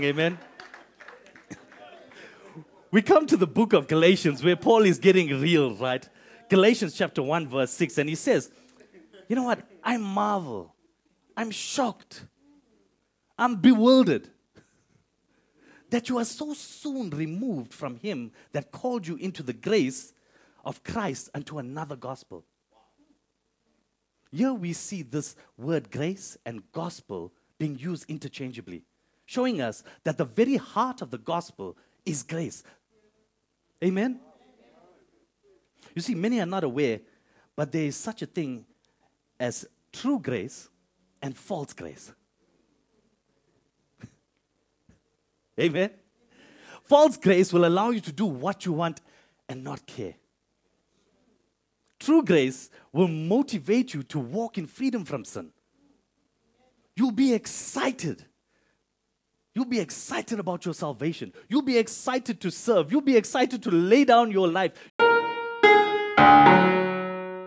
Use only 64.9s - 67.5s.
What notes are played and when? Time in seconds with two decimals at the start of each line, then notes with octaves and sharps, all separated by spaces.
64.99 A#4
65.63 G#4
66.17 D2
66.46 F#3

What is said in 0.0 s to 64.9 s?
Amen? we come to the book of Galatians where Paul is getting real, right? Galatians chapter 1, verse 6, and he says, You know what? I marvel I'm shocked. I'm bewildered that you are so soon removed from Him that called you into the grace of Christ unto another gospel. Here we see this word grace and gospel being used interchangeably, showing us that the very heart of the gospel is grace. Amen? You see, many are not aware, but there is such a thing as true grace and false grace. Amen. False grace will allow you to do what you want and not care. True grace will motivate you to walk in freedom from sin. You'll be excited. You'll be excited about your salvation. You'll be excited to serve. You'll be excited to lay down your life.